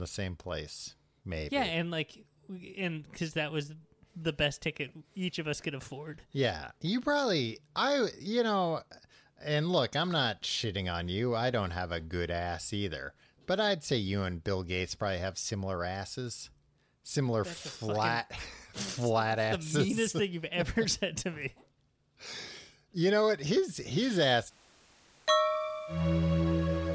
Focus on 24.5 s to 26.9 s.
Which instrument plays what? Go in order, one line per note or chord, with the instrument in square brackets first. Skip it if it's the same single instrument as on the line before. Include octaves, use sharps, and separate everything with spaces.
[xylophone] D#5 C#6 E6 [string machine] D6
[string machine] E2 E3 C#5